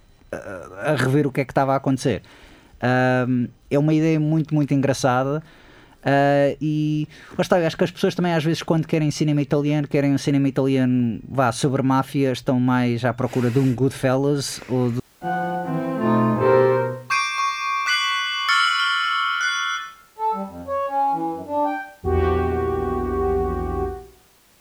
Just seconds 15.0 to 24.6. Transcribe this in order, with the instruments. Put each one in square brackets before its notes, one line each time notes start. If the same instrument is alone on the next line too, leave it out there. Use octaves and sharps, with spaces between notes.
[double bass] F3 [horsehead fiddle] F#5
[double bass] E3 [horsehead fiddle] C4
[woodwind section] B2 F4 [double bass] A3 D#4
[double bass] B2 [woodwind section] G4 A4 [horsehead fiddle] A#4 C5
[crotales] C#6 D6 G6 C7 D7 D#7
C#6
D6 F#6 B6 C7 F#7
C#6 E6 F6 A6 C#7 F#7
F6
F#6 C7
[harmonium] A4
G3
F2
C#5
C#4
E3
F#2
D4
G5
[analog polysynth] A#1 E2 F#4 G4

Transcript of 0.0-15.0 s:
a, a rever o que é que estava a acontecer. Ahm, é uma ideia muito, muito engraçada. ah, e está, acho que as pessoas também às vezes quando querem cinema italiano, querem um cinema italiano vá sobre máfia, estão mais à procura de um Goodfellas ou de